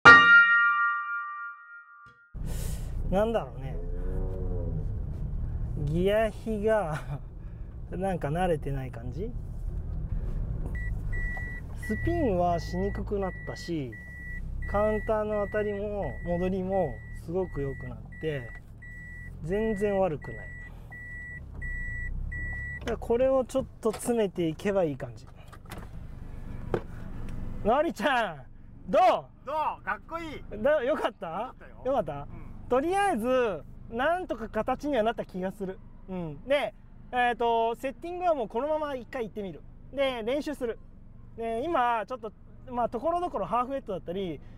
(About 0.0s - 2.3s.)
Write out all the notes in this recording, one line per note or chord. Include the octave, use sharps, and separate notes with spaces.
D6 F6 A#6